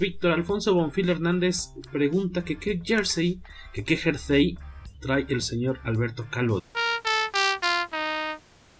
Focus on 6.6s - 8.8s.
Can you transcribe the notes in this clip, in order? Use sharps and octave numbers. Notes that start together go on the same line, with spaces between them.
A#4
A4
G4
F4
D#4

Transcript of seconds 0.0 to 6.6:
Víctor Alfonso Bonfil Hernández pregunta que qué jersey, que qué jersey trae el señor Alberto Calvo?